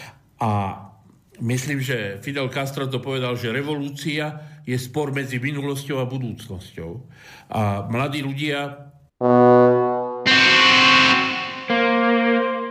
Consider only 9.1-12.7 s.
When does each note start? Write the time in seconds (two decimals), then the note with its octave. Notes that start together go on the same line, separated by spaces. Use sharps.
9.21 B2
10.27 C4 F#4
11.70 A#3 C5